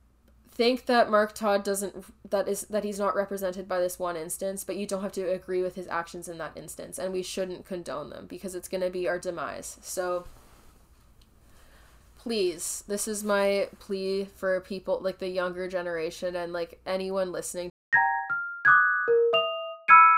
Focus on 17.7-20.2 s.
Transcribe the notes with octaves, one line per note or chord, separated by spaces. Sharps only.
G5 A#5 G#6 A#6
F6
D6 D#6 F#6 G#6
A#4
E5 D#6 F7
B5 E6 F6 G#6 C#7 D#7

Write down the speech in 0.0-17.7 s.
think that Mark Todd doesn't that is that he's not represented by this one instance, but you don't have to agree with his actions in that instance and we shouldn't condone them because it's going to be our demise. So please this is my plea for people like the younger generation and like anyone listening